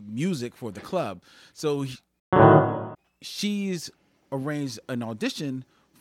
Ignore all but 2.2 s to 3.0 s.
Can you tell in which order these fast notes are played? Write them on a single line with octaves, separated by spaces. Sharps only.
F#3 D3 A2 D#3